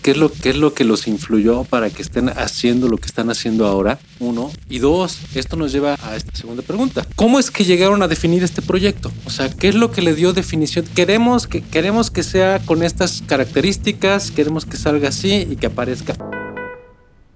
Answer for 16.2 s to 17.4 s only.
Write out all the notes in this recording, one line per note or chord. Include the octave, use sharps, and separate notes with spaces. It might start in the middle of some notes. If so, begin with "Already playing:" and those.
Already playing: G#1 G#2 E3 A3
B4
B4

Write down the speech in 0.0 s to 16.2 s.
¿Qué es lo, es lo que los influyó para que estén haciendo lo que están haciendo ahora? Uno. Y dos, esto nos lleva a esta segunda pregunta. ¿Cómo es que llegaron a definir este proyecto? O sea, ¿qué es lo que le dio definición? Queremos que, queremos que sea con estas características, queremos que salga así y que aparezca